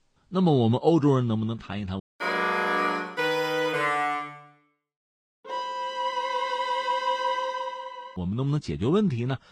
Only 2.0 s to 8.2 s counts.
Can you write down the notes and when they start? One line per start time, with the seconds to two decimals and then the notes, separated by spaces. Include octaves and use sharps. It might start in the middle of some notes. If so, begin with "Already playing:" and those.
2.21 G2 F#3 G#3 A#3 D4
3.18 D#3 B4
3.73 D3
5.46 C5 B5